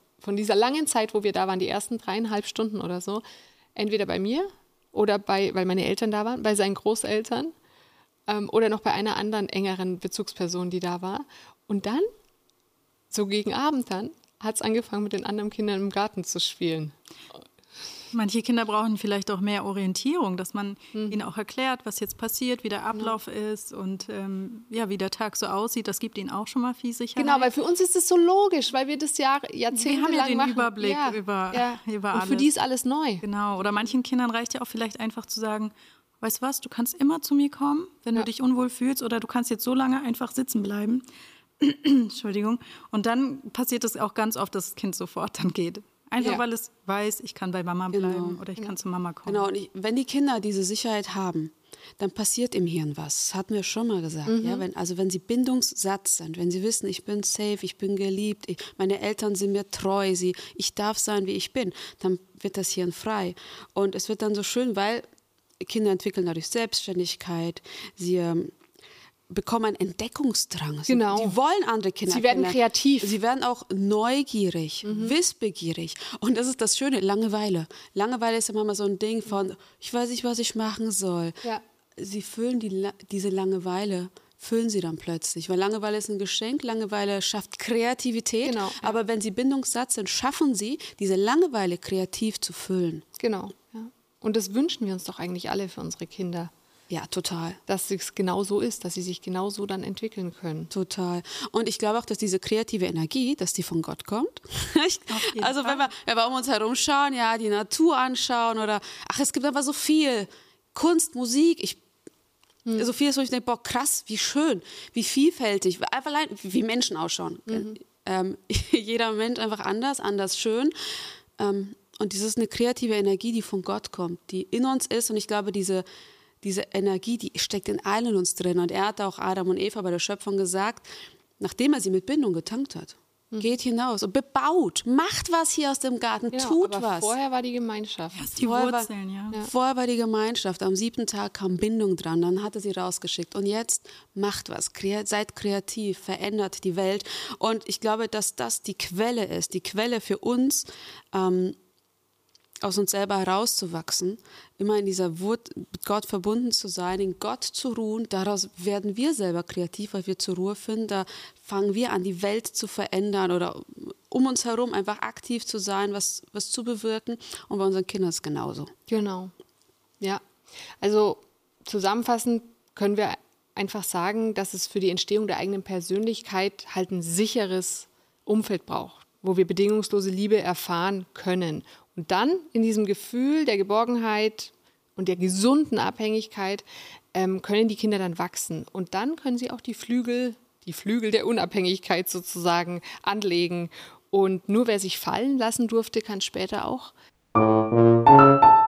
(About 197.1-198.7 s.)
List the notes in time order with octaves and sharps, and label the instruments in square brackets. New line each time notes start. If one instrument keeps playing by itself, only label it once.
[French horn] A2 [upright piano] D6
[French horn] A#2
[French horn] C#3 [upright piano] A5
[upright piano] E6
A5